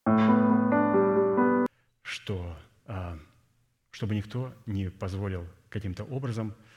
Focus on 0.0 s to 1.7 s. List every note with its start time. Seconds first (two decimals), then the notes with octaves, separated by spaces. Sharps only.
0.06 A2
0.28 B3
0.50 B3
0.72 D4
0.94 G3
1.16 G3
1.37 B3